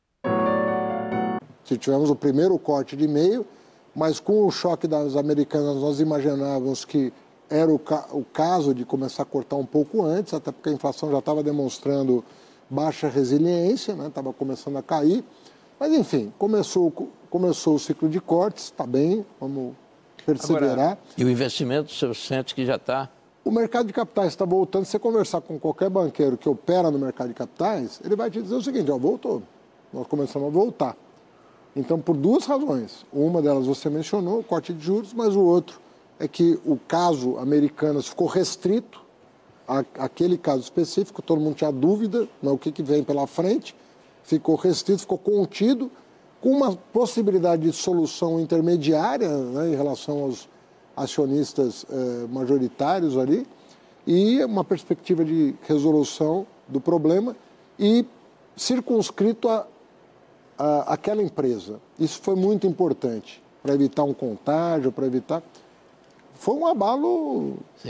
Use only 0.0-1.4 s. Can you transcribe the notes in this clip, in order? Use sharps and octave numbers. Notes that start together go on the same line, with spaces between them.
A2 F#3 B3 C#5
C#5
D5
F#5
F5
A2 F#3 B3 F#5